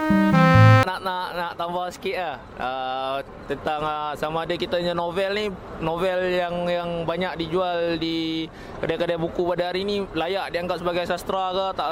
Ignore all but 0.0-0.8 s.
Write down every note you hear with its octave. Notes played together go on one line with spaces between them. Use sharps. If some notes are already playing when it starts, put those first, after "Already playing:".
Already playing: D#4
G3
E3 C4
A2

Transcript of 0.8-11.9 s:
nak nak nak tambah sikit lah. Uh, tentang uh, sama ada kita punya novel ni novel yang yang banyak dijual di kedai-kedai buku pada hari ni layak dianggap sebagai sastra ke tak